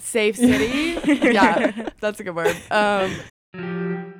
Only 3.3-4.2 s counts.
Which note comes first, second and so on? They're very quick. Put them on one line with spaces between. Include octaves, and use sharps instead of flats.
F#3 F3 G4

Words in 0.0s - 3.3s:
safe city. yeah, that's a good word. Um,